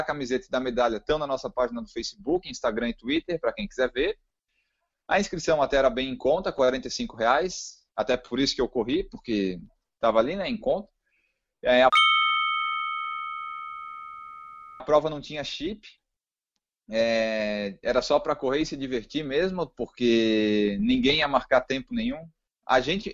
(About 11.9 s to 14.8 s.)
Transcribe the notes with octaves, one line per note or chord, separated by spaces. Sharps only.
D#6 E6 C#7 G7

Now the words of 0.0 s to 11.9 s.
camiseta e da medalha estão na nossa página do Facebook, Instagram e Twitter, para quem quiser ver. A inscrição até era bem em conta, R$ reais, até por isso que eu corri, porque estava ali né, em conta. É, a